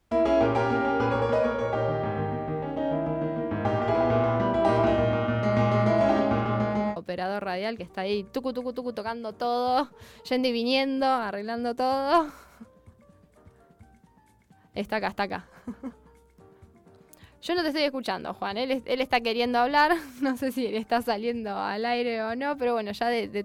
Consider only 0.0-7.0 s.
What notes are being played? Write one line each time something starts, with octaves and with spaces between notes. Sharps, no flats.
A#3 E4
C#4 E4 G#4
A#2 G4 A#4
C#4 G4 A#4
A#3
C#4
A#2 G#4 B4
A#4 C#5
A#3
A#4 C#5
A#3 B4 D#5
A#3 A#4 C#5
A#2 A#4 C#5
A#2 D#4 G4
D#3
G#2
D#3
A#3
D#3
C#4
C#4 D#4
D#3 E4
D#3 E4
D#3
A#3
G#2
A#2 D#4 G4
A#2 G4
E4 G#4
B3
G4
A#2 E4
B3
G3
G3 E4
A#2 D#4 G4
E4
A#2 D#4
A#2
A#2
A#2
G#3
A#2
G#3
G#3 E4
C#4 E4
D#4 G4
G#3
A#2
G#3
G#3
G#3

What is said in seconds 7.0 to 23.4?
operador radial que está ahí tucu tucu tucu tocando todo, yendo y viniendo, arreglando todo. Está acá, está acá. Yo no te estoy escuchando, Juan. Él, él, está queriendo hablar. No sé si le está saliendo al aire o no, pero bueno, ya de, de